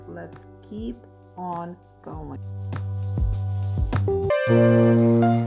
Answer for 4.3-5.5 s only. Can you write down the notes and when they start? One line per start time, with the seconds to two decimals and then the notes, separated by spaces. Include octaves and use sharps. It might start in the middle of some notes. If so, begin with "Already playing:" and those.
Already playing: C5 D5
4.49 A#2
5.22 F5